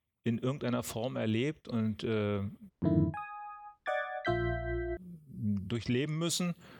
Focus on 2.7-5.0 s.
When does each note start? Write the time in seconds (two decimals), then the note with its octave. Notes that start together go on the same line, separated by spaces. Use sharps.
2.82 F2 G#2 D3 D#3 E4
3.14 G#5 D#6
3.86 D5 D#5 F#5 D6 G#6 A6
4.25 A#1 F4 E5 G6 B6